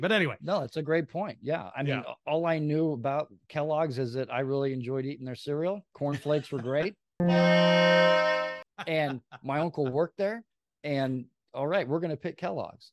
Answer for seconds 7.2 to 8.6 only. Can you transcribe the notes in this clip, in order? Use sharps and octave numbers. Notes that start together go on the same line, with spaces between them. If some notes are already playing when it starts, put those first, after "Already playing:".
Already playing: F3
C4 D#4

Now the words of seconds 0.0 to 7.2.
But anyway, No, it's a great point. Yeah. I mean, Yeah. all I knew about Kellogg's is that I really enjoyed eating their cereal. Cornflakes were great.